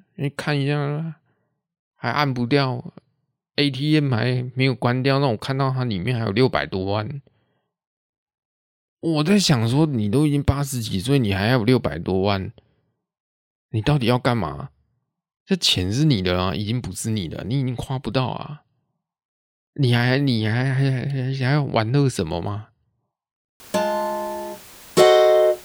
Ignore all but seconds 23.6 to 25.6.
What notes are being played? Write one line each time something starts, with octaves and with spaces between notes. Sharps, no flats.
G#3 F4 A5
F#4 A4 C5 D#5 E5 F#5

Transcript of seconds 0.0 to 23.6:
你看一下，还按不掉，ATM 还没有关掉，让我看到它里面还有六百多万。我在想说，你都已经八十几岁，你还有六百多万，你到底要干嘛？这钱是你的啊，已经不是你的，你已经花不到啊！你还你还还还还想要玩乐什么吗？